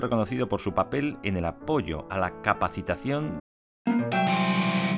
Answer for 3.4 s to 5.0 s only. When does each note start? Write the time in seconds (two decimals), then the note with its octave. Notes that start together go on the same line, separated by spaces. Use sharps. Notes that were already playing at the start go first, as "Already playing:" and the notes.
3.87 A#3 B3
3.99 A#2
4.12 C2 F#3 E5 G5
4.27 E3 C4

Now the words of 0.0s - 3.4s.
reconocido por su papel en el apoyo a la capacitación